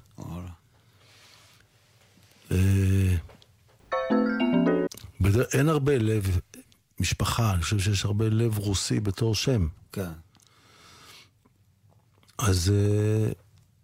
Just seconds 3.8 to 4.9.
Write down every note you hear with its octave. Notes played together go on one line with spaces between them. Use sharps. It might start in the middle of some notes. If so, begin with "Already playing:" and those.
C5 E5 C#6 E6 A6
A3 C4 B4 E6
F6 G6
B3 E5 F7
F3 C#4
D4 F#4 A4 C#5